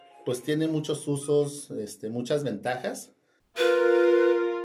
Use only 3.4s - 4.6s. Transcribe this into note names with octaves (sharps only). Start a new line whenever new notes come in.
F4 A#4 B4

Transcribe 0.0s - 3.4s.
pues tiene muchos usos, este, muchas ventajas